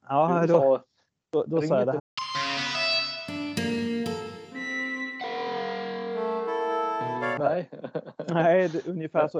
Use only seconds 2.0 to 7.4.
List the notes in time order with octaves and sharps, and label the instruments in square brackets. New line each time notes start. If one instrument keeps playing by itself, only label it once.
[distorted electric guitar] C6
C#3
B3
E5
[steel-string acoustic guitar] D4
A#3
A4
[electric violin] C4 B6
[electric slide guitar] A#4 F5 F#5
[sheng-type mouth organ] A3
E4 A4
[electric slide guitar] B2
[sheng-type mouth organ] C#5 D5 F5